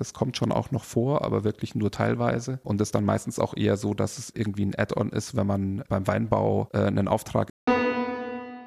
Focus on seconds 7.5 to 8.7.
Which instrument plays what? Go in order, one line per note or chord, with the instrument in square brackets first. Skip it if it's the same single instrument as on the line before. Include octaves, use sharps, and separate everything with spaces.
[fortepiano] B3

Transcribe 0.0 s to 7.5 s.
Das kommt schon auch noch vor, aber wirklich nur teilweise und ist dann meistens auch eher so, dass es irgendwie ein Add-on ist, wenn man beim Weinbau äh, einen Auftrag